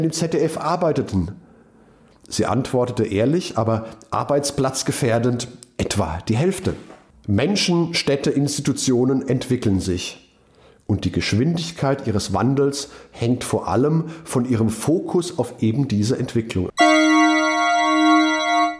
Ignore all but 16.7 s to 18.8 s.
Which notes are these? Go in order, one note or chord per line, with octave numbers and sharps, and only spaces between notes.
D#4 F5 C#6 B6